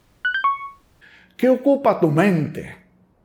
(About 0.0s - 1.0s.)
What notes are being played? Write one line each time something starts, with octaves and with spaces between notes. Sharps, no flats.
F#6
G6
C#6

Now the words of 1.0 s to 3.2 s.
¿Qué ocupa tu mente